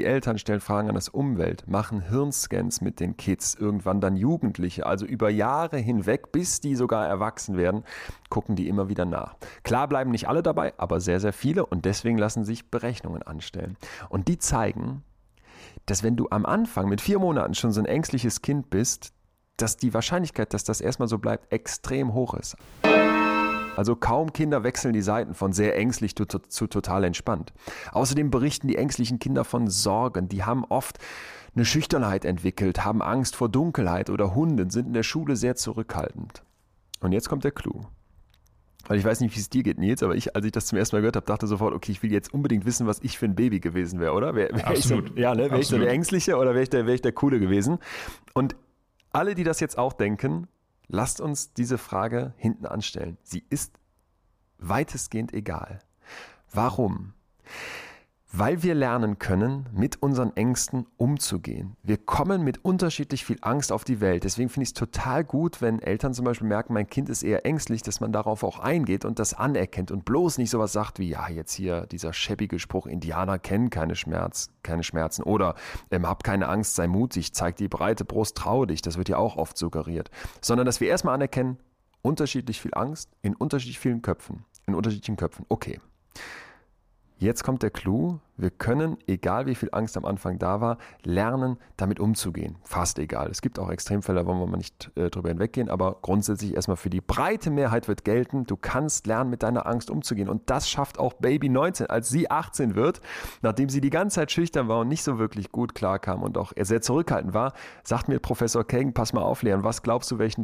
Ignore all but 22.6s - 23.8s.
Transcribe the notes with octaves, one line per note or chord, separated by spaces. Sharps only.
A3 D#4 C5 E6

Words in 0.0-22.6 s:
Eltern, stellen Fragen an das Umwelt, machen Hirnscans mit den Kids, irgendwann dann Jugendliche, also über Jahre hinweg, bis die sogar erwachsen werden, gucken die immer wieder nach. Klar bleiben nicht alle dabei, aber sehr, sehr viele und deswegen lassen sich Berechnungen anstellen. Und die zeigen, dass wenn du am Anfang mit vier Monaten schon so ein ängstliches Kind bist, dass die Wahrscheinlichkeit, dass das erstmal so bleibt, extrem hoch ist.